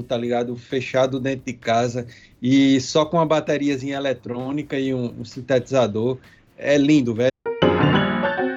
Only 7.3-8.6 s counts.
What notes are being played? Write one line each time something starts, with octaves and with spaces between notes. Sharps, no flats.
A#4
B1 F#2 F3 D4 G#4 F#7
F#2 B2 D3 C5 A6 F7
A#1 G3 F#6 G#6 F#7
C#5 A5 F#6 G6 A6
C4 F#4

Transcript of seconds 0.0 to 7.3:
tá ligado? Fechado dentro de casa e só com uma bateriazinha eletrônica e um, um sintetizador. É lindo, velho,